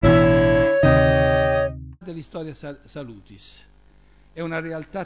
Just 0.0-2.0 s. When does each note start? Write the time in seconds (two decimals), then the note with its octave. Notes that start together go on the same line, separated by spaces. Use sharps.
0.03 A1 B2 D3 E3 E4 C#5
0.83 D2 C3 D#3 G4 D#5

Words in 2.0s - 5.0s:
dell'istoria salutis. È una realtà